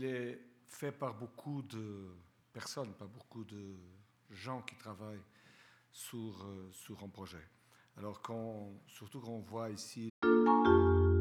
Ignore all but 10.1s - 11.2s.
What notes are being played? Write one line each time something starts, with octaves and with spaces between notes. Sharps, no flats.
A#3 D4 F4 A4
G#5 A#5 C#6
F2 F4 G4